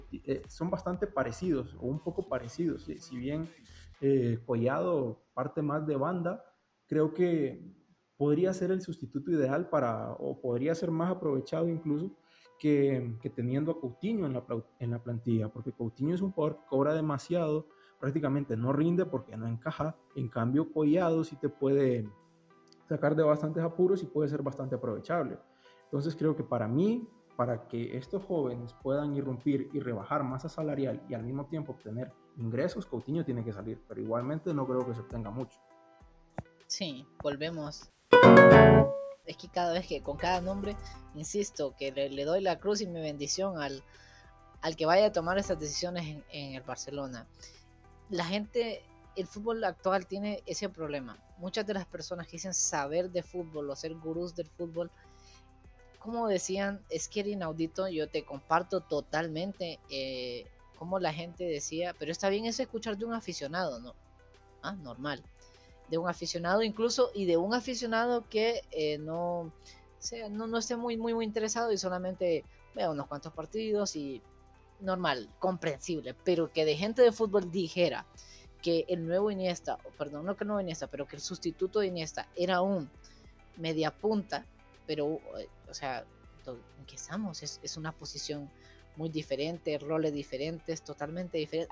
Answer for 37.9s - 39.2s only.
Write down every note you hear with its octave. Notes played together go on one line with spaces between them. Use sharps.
B4
C#2 B2 F#3 A#3 C#4 C5
C#5
E2 C#3 F#3 A3